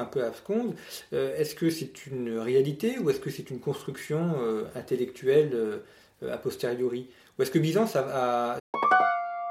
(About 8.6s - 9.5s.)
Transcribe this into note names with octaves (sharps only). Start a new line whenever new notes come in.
C#6
D6
F#5
F5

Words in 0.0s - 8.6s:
peu absconde. Euh, est-ce que c'est une réalité ou est-ce que c'est une construction euh, intellectuelle a posteriori? Ou est-ce que Byzance a,